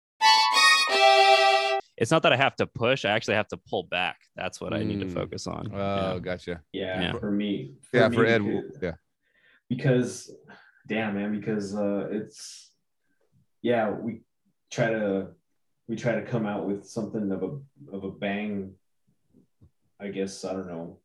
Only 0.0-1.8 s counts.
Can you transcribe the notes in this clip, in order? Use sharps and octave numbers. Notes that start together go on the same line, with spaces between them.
A5 B5 C#6
C#6 D#6 A#6
G4 E5